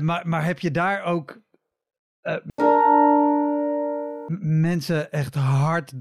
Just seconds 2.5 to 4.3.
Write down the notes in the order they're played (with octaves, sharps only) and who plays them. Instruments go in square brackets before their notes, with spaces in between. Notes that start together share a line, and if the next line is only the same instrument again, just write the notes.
[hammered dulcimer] D4 A#4 A#5